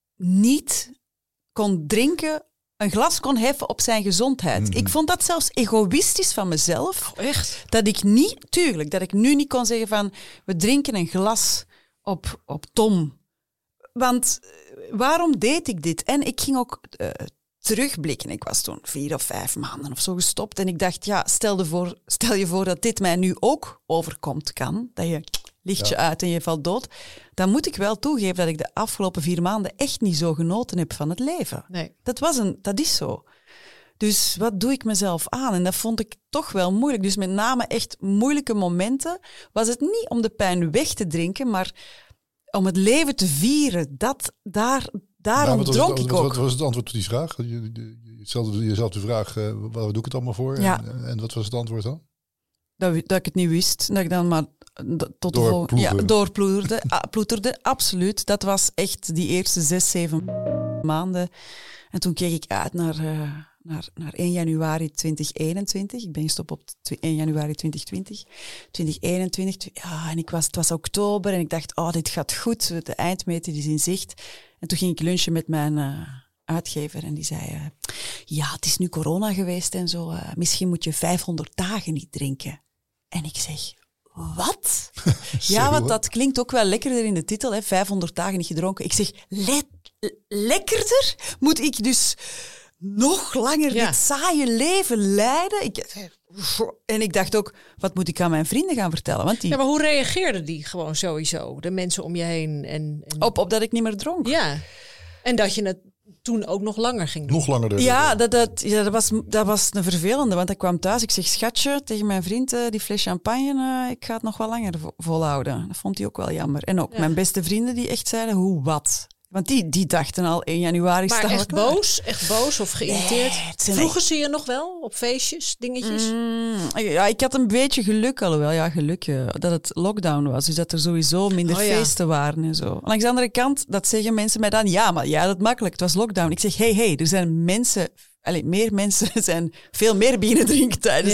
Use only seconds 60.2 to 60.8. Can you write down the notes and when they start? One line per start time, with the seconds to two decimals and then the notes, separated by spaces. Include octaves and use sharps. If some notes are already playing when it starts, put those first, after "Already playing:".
Already playing: A#2 F#3
60.28 D#5
60.46 A#2 F#3 C4 D#4 D5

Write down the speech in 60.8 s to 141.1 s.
maanden. En toen keek ik uit naar, eh, naar, naar 1 januari 2021. Ik ben gestopt op tw- 1 januari 2020. 2021, tw- ja, en ik was, het was oktober en ik dacht, oh, dit gaat goed. De eindmeter is in zicht. En toen ging ik lunchen met mijn eh, uitgever en die zei, eh, ja, het is nu corona geweest en zo. eh, misschien moet je 500 dagen niet drinken. En ik zeg, wat? ja, want dat klinkt ook wel lekkerder in de titel, hè? 500 dagen niet gedronken. Ik zeg, le- lekkerder? Moet ik dus nog langer Ja. dit saaie leven leiden? Ik, en ik dacht ook, wat moet ik aan mijn vrienden gaan vertellen? Want die, Ja, maar hoe reageerden die gewoon sowieso? De mensen om je heen en... en op, op dat ik niet meer dronk. Ja. En dat je het toen ook nog langer ging doen. Nog langer. de- Ja, dat, dat, ja dat, was, dat was een vervelende, want ik kwam thuis. Ik zeg, schatje, tegen mijn vriend, eh, die fles champagne, eh, ik ga het nog wel langer vo- volhouden. Dat vond hij ook wel jammer. En ook Ja. mijn beste vrienden die echt zeiden, hoe, wat? Want die, die dachten al, 1 januari Maar echt boos? Echt boos of geïrriteerd? Nee, Vroegen ze je nog wel op feestjes, dingetjes? Mm, ja, ik had een beetje geluk, alhoewel, ja, geluk, eh, dat het lockdown was. Dus dat er sowieso minder Oh ja. feesten waren en zo. Langs de andere kant, dat zeggen mensen mij dan, ja, maar ja, dat makkelijk, het was lockdown. Ik zeg, hey, hey, er zijn mensen, allez, meer mensen zijn veel meer beginnen drinken tijdens,